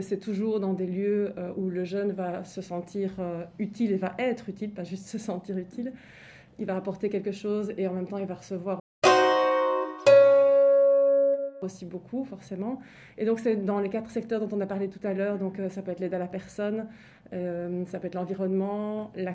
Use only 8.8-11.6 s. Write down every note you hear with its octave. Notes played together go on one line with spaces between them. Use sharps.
D#4 F#4 C5
C#4